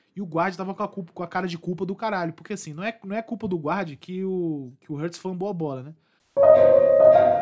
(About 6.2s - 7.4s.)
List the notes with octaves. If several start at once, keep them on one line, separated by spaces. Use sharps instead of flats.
C#5
D#5
C5
C#5
D#5
F5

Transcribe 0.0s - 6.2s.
E o guard tava com a, culpa, com a cara de culpa do caralho, porque assim, não é, não é culpa do guard que o, que o Hurts fambou a bola, né?